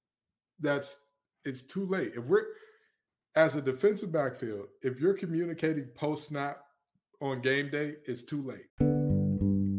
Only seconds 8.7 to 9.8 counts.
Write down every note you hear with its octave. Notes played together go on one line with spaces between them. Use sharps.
D3 B3
G2
G2